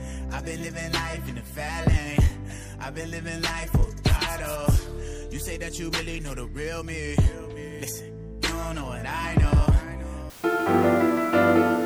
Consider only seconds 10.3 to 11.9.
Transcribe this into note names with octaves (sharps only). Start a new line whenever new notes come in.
F4 A4
F4
G2 F3 B3 E4 G4
D4 F4
E4
E4
G2 F3 B3 D4 F4
F4 A4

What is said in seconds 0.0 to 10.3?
I've been living life in the fat lane. I've been living life for bottle. You say that you really know the real me. Listen, you don't know what I know.